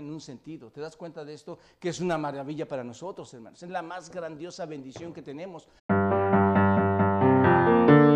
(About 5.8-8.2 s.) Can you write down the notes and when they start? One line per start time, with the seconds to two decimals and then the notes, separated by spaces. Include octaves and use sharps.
5.89 G2
6.11 G3
6.33 G2
6.55 G2
6.77 G2
6.99 G2
7.21 C3
7.44 F2
7.66 A#3
7.88 D3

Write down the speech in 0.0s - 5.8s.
en un sentido. ¿Te das cuenta de esto? Que es una maravilla para nosotros, hermanos. Es la más grandiosa bendición que tenemos,